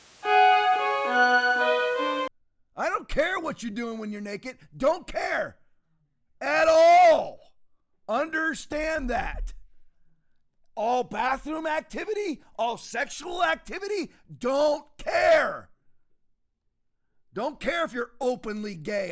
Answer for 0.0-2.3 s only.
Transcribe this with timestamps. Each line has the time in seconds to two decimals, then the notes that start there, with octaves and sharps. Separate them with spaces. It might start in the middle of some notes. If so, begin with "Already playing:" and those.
0.24 G#4 F#5
0.75 G#4 C#5
1.07 B3 F#6
1.58 B4 D#5
1.95 D4 C5